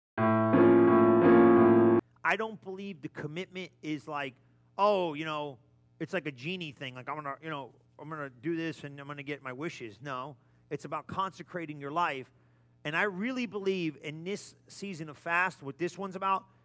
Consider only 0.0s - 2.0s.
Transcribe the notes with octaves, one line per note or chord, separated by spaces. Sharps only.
A2
F3 A#3 C#4
A2
F3 A#3 C#4
A2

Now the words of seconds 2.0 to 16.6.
I don't believe the commitment is like, oh, you know, it's like a genie thing. Like, I'm to, you know, I'm to do this and I'm to get my wishes. No, it's about consecrating your life. And I really believe in this season of fast, what this one's about